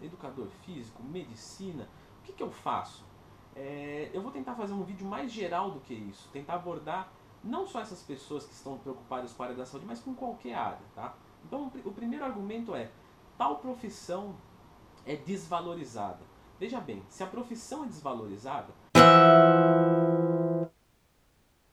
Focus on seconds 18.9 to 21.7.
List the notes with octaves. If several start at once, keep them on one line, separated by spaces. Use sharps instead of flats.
E3 F3 E5 F#5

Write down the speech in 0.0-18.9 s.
Educador físico? Medicina? O que, que eu faço? É, eu vou tentar fazer um vídeo mais geral do que isso. Tentar abordar não só essas pessoas que estão preocupadas com a área da saúde, mas com qualquer área. Tá? Então, o pri- o primeiro argumento é: tal profissão é desvalorizada. Veja bem, se a profissão é desvalorizada,